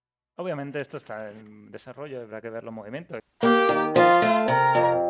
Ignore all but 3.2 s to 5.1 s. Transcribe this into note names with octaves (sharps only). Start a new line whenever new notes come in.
A#3 G4
D#3
F3 F4
A3
C3 A#4
F2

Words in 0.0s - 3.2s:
obviamente esto está en desarrollo, habrá que verlo en movimiento.